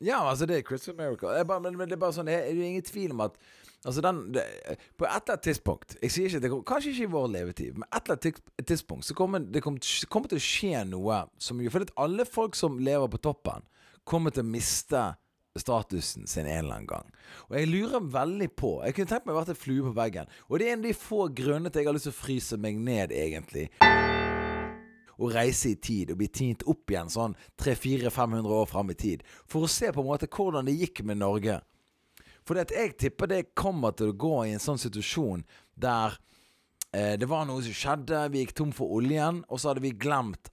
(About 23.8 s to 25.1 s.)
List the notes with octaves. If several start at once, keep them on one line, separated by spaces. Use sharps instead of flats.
D#1 A5 A6 B6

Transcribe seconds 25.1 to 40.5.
Og reise i tid og bli tint opp igjen sånn 300-400-500 år fram i tid. For å se på en måte hvordan det gikk med Norge. For jeg tipper det kommer til å gå i en sånn situasjon der det var noe som skjedde, vi gikk tom for oljen, og så hadde vi glemt